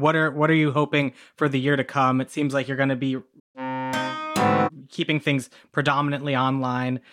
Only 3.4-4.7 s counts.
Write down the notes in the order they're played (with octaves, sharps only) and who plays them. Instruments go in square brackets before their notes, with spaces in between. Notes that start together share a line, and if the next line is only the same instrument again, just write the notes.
[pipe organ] C3
[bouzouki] D#4
[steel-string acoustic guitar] G#2 [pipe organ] D3 E3 A3 [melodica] B3 C4 F#4